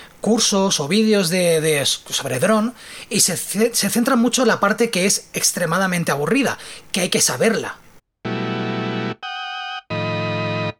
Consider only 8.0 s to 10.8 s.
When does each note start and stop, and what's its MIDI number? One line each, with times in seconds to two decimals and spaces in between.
8.25 9.12 47
8.25 9.12 54
8.25 9.12 55
8.25 9.12 57
8.25 9.12 64
9.23 9.79 78
9.23 9.79 79
9.23 9.79 87
9.90 10.70 45
9.90 10.70 51
9.90 10.70 53
9.90 10.70 75
9.90 10.70 83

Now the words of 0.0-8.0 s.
cursos o vídeos de, de, sobre dron y se, se centra mucho en la parte que es extremadamente aburrida, que hay que saberla.